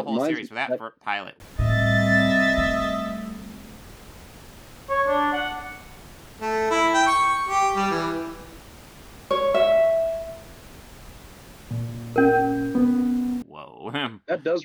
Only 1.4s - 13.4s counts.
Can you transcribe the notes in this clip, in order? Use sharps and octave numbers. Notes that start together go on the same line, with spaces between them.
C2 A2 D#5 E5 A6
A3
C#5
D4
F#5
A3
E4
G5
C#6
G4
G3
E3
C#5
E5
A#2
C#4 A#4
B3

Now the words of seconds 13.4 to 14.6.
whoa. that does